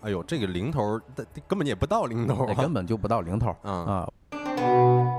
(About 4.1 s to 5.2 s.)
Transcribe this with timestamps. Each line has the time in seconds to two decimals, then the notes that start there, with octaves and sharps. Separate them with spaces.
4.32 D4
4.46 C4
4.57 B2 B3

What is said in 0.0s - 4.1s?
哎呦，这个零头根本也不到零头，根本就不到零头 啊！